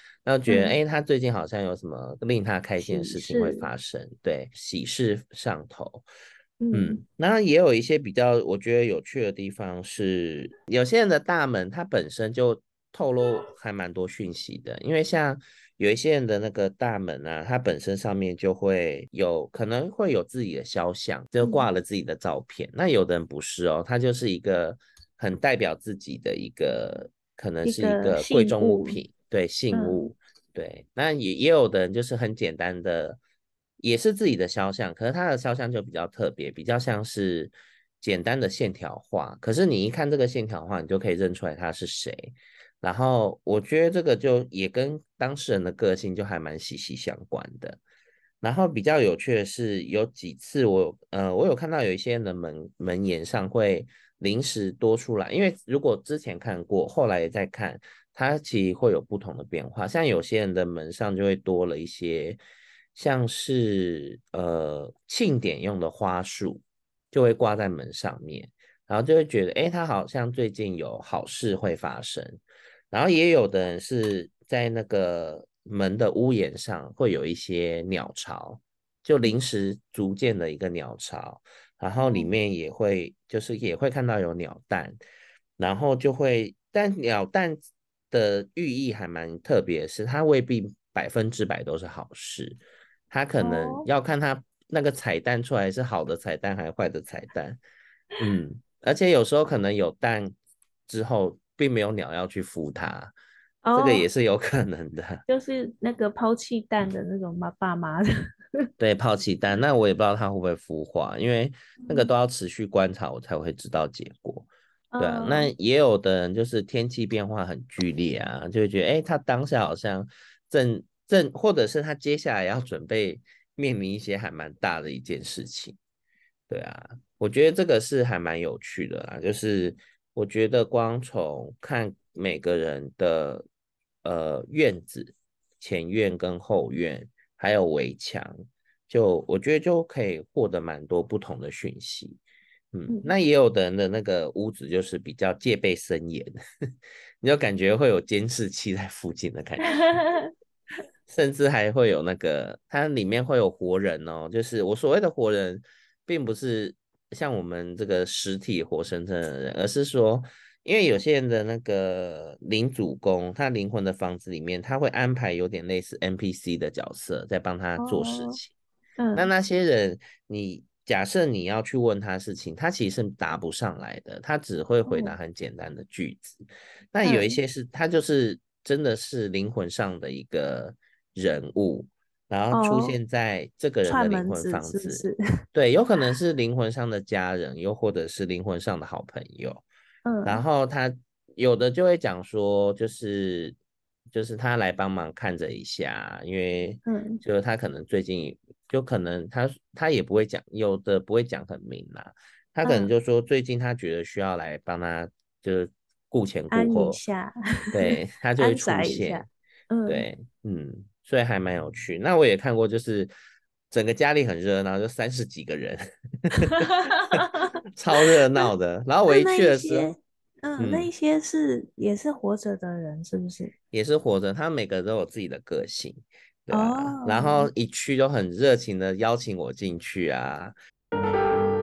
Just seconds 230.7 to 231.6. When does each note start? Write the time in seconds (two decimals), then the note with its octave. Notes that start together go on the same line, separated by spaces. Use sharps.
230.92 G2 A#4
231.03 A4
231.13 G4
231.23 A4
231.32 G2